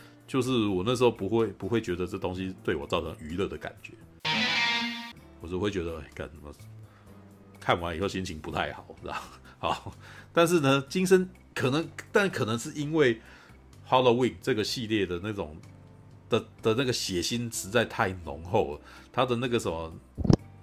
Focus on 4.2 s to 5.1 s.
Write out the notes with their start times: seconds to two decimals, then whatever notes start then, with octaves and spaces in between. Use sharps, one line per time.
4.25 D#3
4.33 A2
4.40 B3
4.48 E3
4.55 A#3